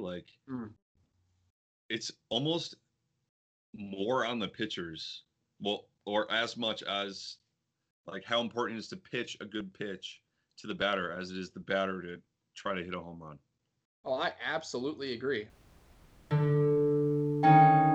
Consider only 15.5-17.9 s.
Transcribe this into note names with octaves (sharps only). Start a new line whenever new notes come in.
D3
D#3 C#4 D#4 G5